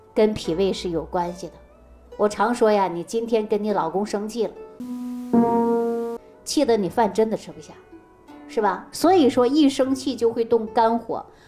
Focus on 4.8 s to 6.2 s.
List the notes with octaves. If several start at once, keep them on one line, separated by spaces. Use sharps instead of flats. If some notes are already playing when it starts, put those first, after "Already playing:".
Already playing: B3
A#3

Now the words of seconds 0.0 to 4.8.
跟脾胃是有关系的。我常说呀，你今天跟你老公生气了，